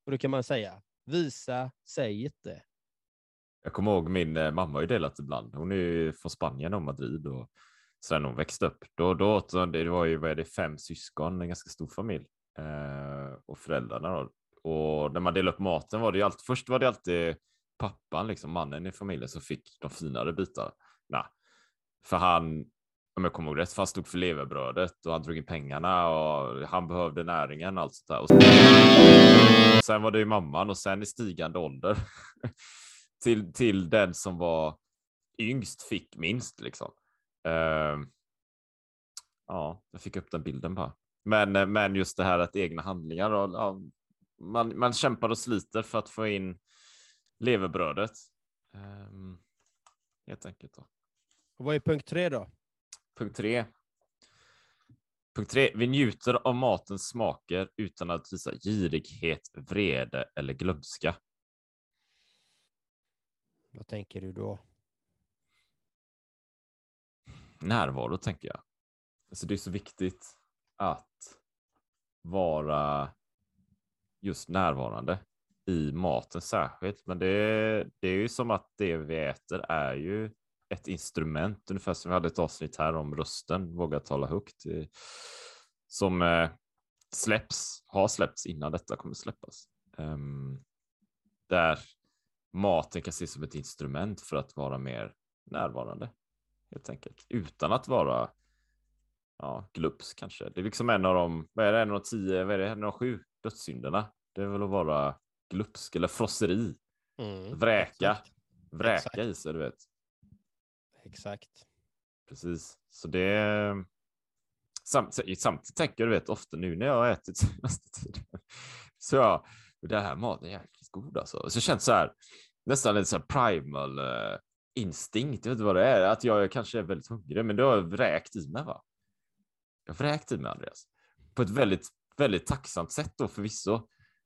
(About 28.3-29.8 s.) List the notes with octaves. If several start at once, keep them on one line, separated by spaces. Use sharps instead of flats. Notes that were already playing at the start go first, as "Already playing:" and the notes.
Already playing: C3 E3 G3 B3 D4
G#2
G#2
A2 C3
E3 G3 B3 D4
A#2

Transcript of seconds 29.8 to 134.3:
sen var det ju mamman och sen i stigande ålder till, till den som var yngst fick minst liksom. Uh, ja, jag fick upp den bilden bara. Men, men just det här att egna handlingar och ja, man, man kämpar och sliter för att få in levebrödet. Um, helt enkelt. Då. Och vad är punkt tre då? Punkt tre. Punkt tre. Vi njuter av matens smaker utan att visa girighet, vrede eller glömska. Vad tänker du då? närvaro, tänker jag. Alltså det är så viktigt att vara just närvarande i maten särskilt. Men det, det är ju som att det vi äter är ju ett instrument, ungefär som vi hade ett avsnitt här om rösten, våga tala högt, som eh, släpps, har släppts innan detta kommer släppas. Um, där maten kan ses som ett instrument för att vara mer närvarande helt enkelt utan att vara ja, glupsk kanske. Det är liksom en av de, vad är det, en av tio, vad är det, en av sju dödssynderna. Det är väl att vara glupsk eller frosseri. Mm, vräka, exakt. vräka exakt. i sig, du vet. Exakt. Precis, så det samtidigt, samtidigt tänker du vet ofta nu när jag har ätit senaste tiden så ja, det här maten är jäkligt god alltså. Så känns så här nästan lite så här primal eh, instinkt, jag vet inte vad det är, att jag kanske är väldigt hungrig, men det har jag vräkt i mig. Va? Jag har vräkt i mig, Andreas, på ett väldigt, väldigt tacksamt sätt då förvisso.